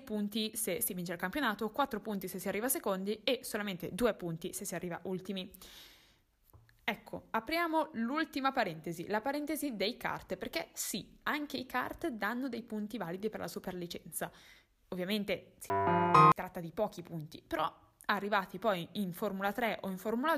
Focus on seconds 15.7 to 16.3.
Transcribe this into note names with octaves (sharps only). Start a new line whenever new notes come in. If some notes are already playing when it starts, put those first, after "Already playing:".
Already playing: G2
F3
D#3 C6 D#6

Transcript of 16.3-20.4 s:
tratta di pochi punti, però arrivati poi in Formula 3 o in Formula